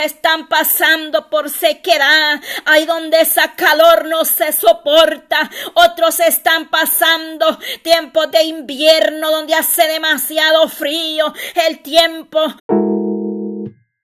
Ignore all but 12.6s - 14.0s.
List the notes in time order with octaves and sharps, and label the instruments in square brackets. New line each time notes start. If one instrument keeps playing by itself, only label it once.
[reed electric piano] G#3 E4 F#4 A4 A#4